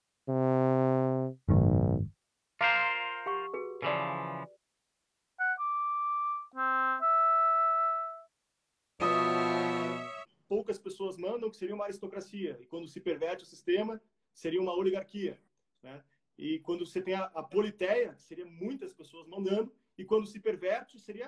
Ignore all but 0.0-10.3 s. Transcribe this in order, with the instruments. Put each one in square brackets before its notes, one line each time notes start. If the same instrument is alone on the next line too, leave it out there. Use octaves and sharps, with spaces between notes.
[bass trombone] C3
[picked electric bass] F#1 G#2 D#3 [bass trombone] B1
[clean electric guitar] F4 A#4 C5 [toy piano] F5 A#5 D6
[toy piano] G4 F#5 C#6
F#4 G#4 B4
[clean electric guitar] C#3 E3 F3 [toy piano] B4 D5
[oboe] F#5
D6
C4
E5
[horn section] B2 [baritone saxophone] F3 [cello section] C#5 E5 [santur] D#6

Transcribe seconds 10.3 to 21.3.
poucas pessoas mandam, que seria uma aristocracia, e quando se perverte o sistema, seria uma oligarquia. Né? E quando você tem a, a seria muitas pessoas mandando, e quando se perverte, seria